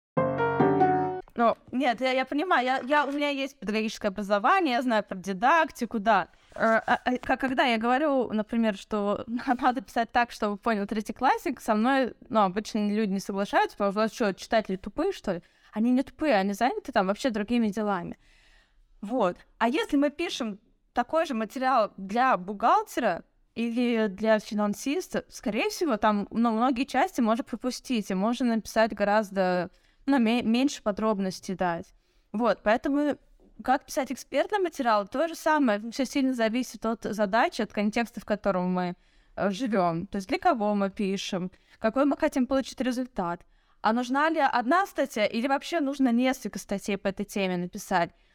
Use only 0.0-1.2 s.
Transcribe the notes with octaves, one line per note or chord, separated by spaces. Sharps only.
F#1 C5
A#4
F#2 D3 G4
F#4